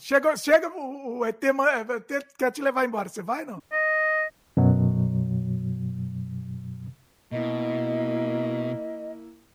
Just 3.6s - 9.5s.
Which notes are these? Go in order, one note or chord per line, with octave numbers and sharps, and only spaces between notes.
D#5
F#2 B2 F#3
B2 A#3 E4 D#5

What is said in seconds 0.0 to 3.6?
Chega, chega o, ET, ET quer te levar embora. Você vai, não?